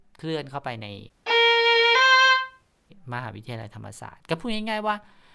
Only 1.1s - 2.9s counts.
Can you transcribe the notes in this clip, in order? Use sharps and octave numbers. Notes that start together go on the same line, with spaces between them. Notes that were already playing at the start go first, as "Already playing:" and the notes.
A#4
C5